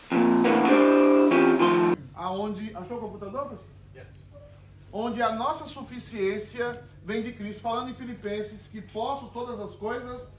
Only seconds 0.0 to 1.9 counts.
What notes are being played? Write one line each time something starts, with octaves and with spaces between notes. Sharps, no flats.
F2 A#2
E2 A2 D3 A#3 B3
D4 E4 G4 B4 C5 D5
E3 C4 C#4 F4 G4
D#3 F3 A3 C6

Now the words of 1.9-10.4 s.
aonde. Achou o computador, pessoal? Onde a nossa suficiência vem de Cristo, falando em Filipenses, que posso todas as coisas